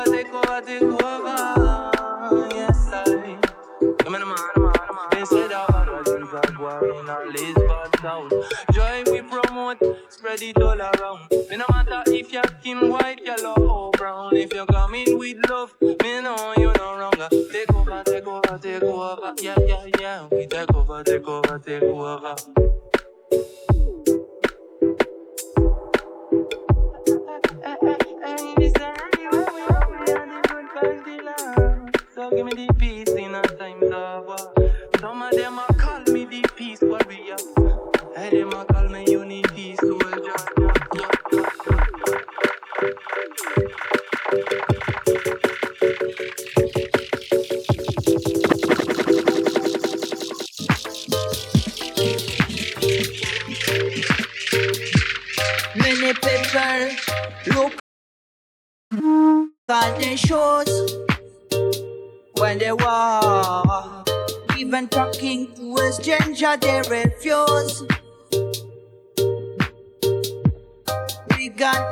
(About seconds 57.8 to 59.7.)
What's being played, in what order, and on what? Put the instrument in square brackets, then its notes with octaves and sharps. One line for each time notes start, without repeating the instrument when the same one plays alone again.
[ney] A3
G#3
D#4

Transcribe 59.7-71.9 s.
at the shows when they walk. Even talking to a stranger, they refuse. began